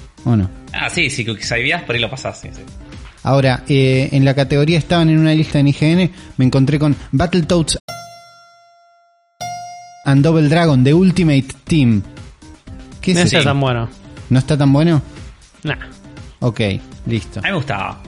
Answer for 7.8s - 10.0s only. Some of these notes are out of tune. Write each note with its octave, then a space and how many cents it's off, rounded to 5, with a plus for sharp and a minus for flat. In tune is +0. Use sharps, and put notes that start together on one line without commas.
F5 -25
F5 +20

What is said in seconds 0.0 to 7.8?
¿O no? Ah, sí, sí, que sabías, por ahí lo pasás. Sí, sí. Ahora, eh, en la categoría estaban en una lista en IGN, me encontré con Battletoads